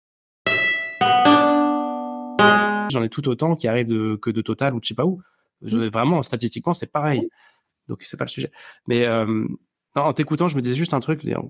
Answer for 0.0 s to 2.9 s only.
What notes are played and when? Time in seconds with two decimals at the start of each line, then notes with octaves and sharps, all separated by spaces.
0.46 E5
1.01 B3
1.25 D4
2.39 G#3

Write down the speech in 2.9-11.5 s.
J'en ai tout autant qui arrivent de, que de Total ou de je sais pas où. Je, vraiment, statistiquement, c'est pareil donc c'est pas le sujet. Mais euh, en t'écoutant, je me disais juste un truc.